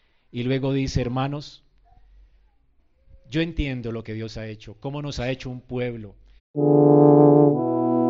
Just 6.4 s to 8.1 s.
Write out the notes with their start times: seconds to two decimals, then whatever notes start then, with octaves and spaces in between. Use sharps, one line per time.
6.57 D3 E3 B3 F4 G#4
7.51 B2 B3 E4